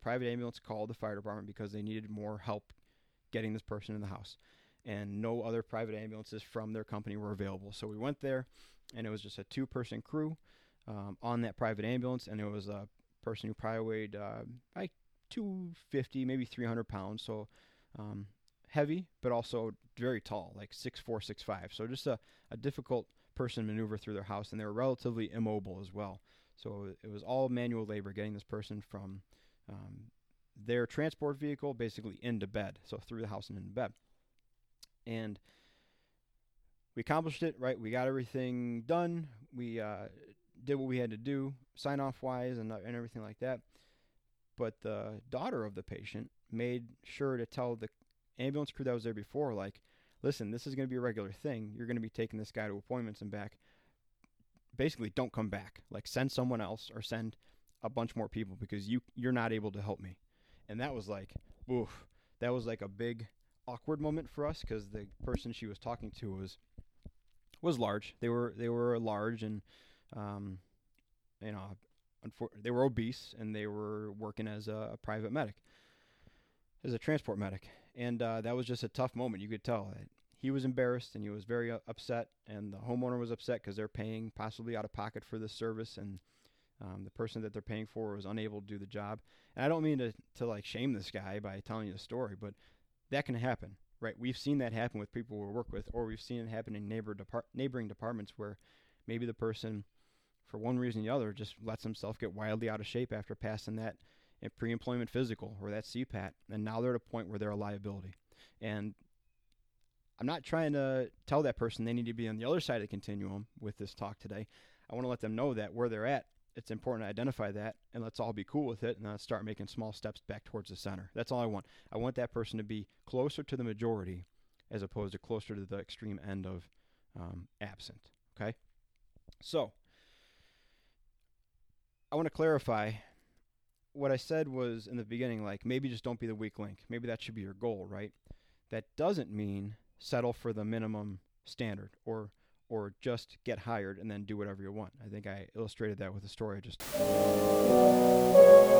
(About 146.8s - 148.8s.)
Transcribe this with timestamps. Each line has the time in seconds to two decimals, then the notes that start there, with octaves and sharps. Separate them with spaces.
146.94 G2 D#3 G#3 C4 D5
147.64 B2 F#3 B3
148.34 B2 G#3 B3 C#5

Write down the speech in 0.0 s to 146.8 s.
private ambulance called the fire department because they needed more help getting this person in the house, and no other private ambulances from their company were available. So we went there, and it was just a two-person crew um, on that private ambulance, and it was a person who probably weighed uh, like 250, maybe 300 pounds. So um, heavy, but also very tall, like six four, six five. So just a, a difficult person to maneuver through their house, and they were relatively immobile as well. So it was all manual labor getting this person from um, their transport vehicle basically into bed, so through the house and into bed. And we accomplished it, right? We got everything done. We uh, did what we had to do, sign off wise and, and everything like that. But the daughter of the patient made sure to tell the ambulance crew that was there before, like, listen, this is going to be a regular thing. You're going to be taking this guy to appointments and back. Basically, don't come back. Like, send someone else or send a bunch more people because you you're not able to help me. And that was like, oof, that was like a big awkward moment for us because the person she was talking to was was large. They were they were large and um, you know, they were obese and they were working as a, a private medic, as a transport medic, and uh, that was just a tough moment. You could tell that he was embarrassed and he was very uh, upset, and the homeowner was upset because they're paying possibly out of pocket for this service, and um, the person that they're paying for was unable to do the job. And I don't mean to to like shame this guy by telling you the story, but that can happen right? We've seen that happen with people we work with, or we've seen it happen in neighbor depart- neighboring departments where maybe the person for one reason or the other, just lets himself get wildly out of shape after passing that pre-employment physical or that CPAT, and now they're at a point where they're a liability. And I'm not trying to tell that person they need to be on the other side of the continuum with this talk today. I want to let them know that where they're at, it's important to identify that and let's all be cool with it and then start making small steps back towards the center. That's all I want. I want that person to be closer to the majority as opposed to closer to the extreme end of um, absent. Okay? So, I want to clarify what I said was in the beginning, like maybe just don't be the weak link. Maybe that should be your goal, right? That doesn't mean settle for the minimum standard or or just get hired and then do whatever you want. I think I illustrated that with the story I just